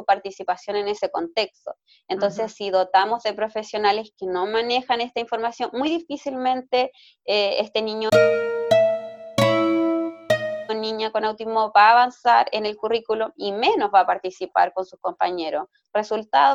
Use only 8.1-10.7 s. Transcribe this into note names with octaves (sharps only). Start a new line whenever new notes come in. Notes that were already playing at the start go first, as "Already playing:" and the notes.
A#4 D#5
E5
E4 C#5
D#5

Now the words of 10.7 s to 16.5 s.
o niña con autismo va a avanzar en el currículum y menos va a participar con sus compañeros. Resultado,